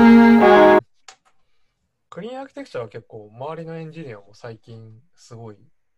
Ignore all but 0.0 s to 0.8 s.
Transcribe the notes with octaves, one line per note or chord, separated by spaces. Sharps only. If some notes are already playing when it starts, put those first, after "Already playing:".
Already playing: A#3 G#4
G#3 F#4
D#4